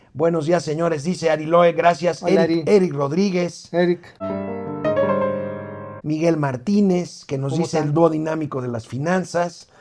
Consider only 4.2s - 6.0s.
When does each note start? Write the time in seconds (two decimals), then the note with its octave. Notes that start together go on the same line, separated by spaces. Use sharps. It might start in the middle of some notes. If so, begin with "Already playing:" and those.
Already playing: G2 E5
4.30 G3
4.48 A#3
4.66 D3
4.84 G#2 D#5
4.96 C#5
5.03 G3
5.09 C5
5.21 C5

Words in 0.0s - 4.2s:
Buenos días, señores, dice Ari Loe, gracias. Hola, Eric, Ari. Eric Rodríguez, Eric.